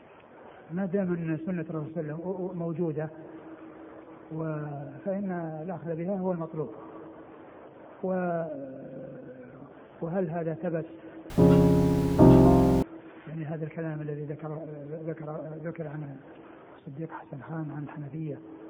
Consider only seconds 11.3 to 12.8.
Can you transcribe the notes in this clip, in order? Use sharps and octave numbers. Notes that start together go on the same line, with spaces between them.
F2 C#3 F3
C2 C3 F3 D#4
F4